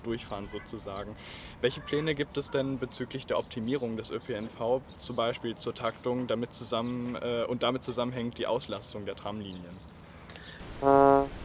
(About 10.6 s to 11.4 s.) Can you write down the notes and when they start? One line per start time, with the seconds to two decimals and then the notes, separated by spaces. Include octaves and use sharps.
10.83 C#3